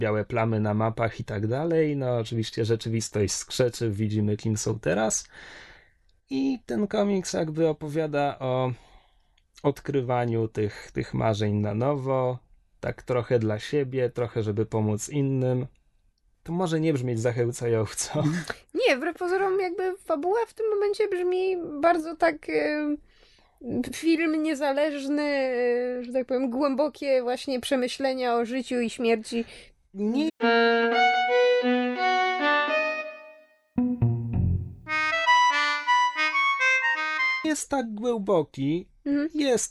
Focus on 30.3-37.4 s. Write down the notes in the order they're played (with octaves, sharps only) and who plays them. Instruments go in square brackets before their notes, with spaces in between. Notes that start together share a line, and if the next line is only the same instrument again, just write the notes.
[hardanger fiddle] A#3
F#5
B4
B3
F#4
D4
D#5
[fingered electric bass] B3
A#2
F1
[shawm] D#4
E5
B5
D4
B5
D#4
C#6
C5
A#5
D#4
C6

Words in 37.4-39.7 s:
jest tak głęboki. Mhm. Jest